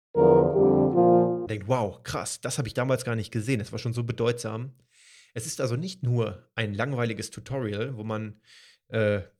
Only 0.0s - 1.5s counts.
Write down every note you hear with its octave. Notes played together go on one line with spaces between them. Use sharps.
E2 D3 F3 A#4
F2 D3 G3 G4
A#2 F3 F4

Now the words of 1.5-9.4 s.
denkt, wow, krass, das habe ich damals gar nicht gesehen, das war schon so bedeutsam. Es ist also nicht nur ein langweiliges Tutorial, wo man äh,